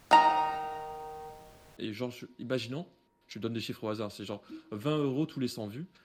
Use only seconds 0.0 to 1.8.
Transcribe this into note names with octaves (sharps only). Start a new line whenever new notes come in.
D#3 A#5